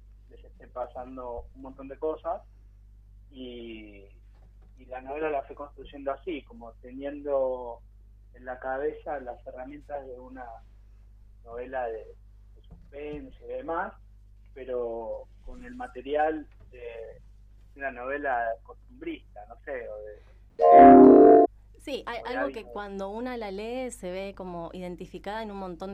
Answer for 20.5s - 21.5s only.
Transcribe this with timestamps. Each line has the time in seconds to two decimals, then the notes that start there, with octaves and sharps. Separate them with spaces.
20.59 A#4 C#5 D#5 F5 G#5 C6
20.72 C4 D4 F4 G4
21.03 F#4 A4 B4 E5 F5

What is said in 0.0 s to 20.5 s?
les esté pasando un montón de cosas. Y, y la novela la fue construyendo así, como teniendo en la cabeza las herramientas de una novela de, suspense y demás, pero con el material de una novela costumbrista, no sé, o de